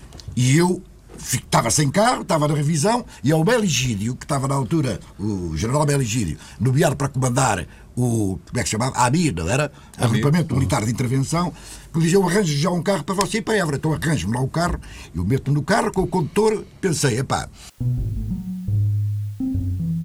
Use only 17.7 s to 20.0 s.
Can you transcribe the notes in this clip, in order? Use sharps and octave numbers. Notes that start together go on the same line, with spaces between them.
B2
G#1
A2
F#3
G#2
C4
F#2
E3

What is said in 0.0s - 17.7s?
E eu estava sem carro, estava na revisão, e ao Beligídio, que estava na altura, o general Beligídio, nomeado para comandar o, como é que se chamava? A AMIR, não era? Agrupamento Militar de Intervenção, que dizia, eu arranjo já um carro para você ir para Évora. Então arranjo-me lá o carro, eu meto-me no carro com o condutor, pensei, epá,